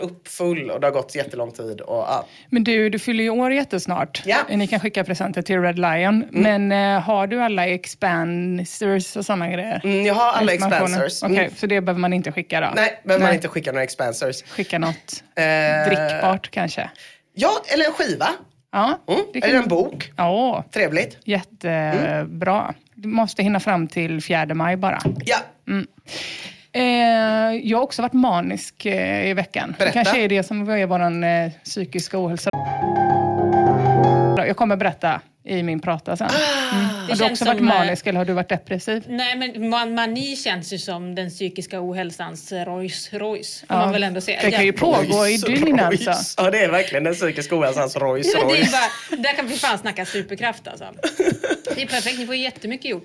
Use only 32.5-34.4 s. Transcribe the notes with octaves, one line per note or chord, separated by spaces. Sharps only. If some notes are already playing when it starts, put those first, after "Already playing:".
C#3 G#5
G5
F3 G#3 G#5
G5
C#3 G#5
F3 G#3 F#5
G5
C3 F#5
G5
F3 A#3 C#4
G#5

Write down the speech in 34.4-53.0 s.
Då. Jag kommer berätta i min prata sen. Mm. Har du känns också varit som, eh, manisk eller har du varit depressiv? Nej, men man, mani känns ju som den psykiska ohälsans Rolls Royce. Kan Ja. man väl ändå säga. Det kan ju pågå i Royce dygn Royce. alltså. Ja, det är verkligen den psykiska ohälsans Rolls Royce. bara, där kan vi fan snacka superkraft alltså. Det är perfekt, ni får jättemycket gjort.